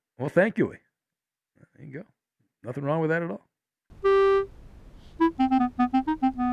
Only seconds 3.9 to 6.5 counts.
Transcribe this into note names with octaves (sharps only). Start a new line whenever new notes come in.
G4
E4
C4
C4
B3
B3
C4
D#4
C4
B3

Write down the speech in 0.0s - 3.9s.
Well, thank you, There you go. Nothing wrong with that at all.